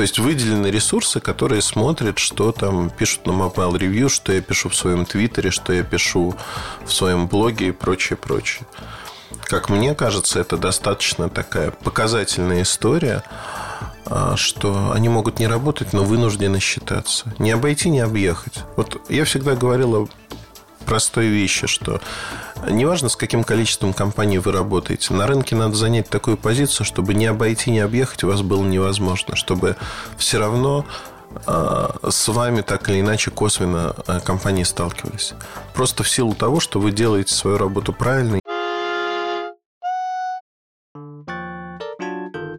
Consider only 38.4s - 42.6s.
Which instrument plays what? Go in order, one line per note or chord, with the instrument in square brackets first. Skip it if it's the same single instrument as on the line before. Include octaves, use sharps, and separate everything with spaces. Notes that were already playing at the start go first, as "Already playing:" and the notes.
[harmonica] F4 G#4 F5
F#5
[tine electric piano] D3
D#2 F3 G5 C#6 F#6 A6
A4 A#4 D5 A#5
F#3 D4 F4 F#4 A5 G#6
G1 D#3 F4 A4 G6